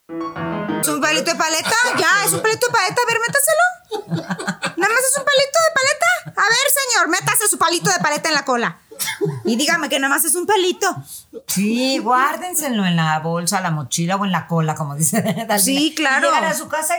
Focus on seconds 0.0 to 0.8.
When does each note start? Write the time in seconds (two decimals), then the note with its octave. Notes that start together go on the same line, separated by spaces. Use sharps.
0.09 E3
0.21 C#6
0.36 E2
0.52 G#3
0.68 D#3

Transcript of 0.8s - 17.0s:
Es un palito de paleta, ya, es un palito de paleta. A ver, métaselo. Nada más es un palito de paleta. A ver, señor, métase su palito de paleta en la cola. Y dígame que nada más es un palito. Sí, guárdenselo en la bolsa, la mochila o en la cola, como dice Dalila. Sí, claro. Llegan a su casa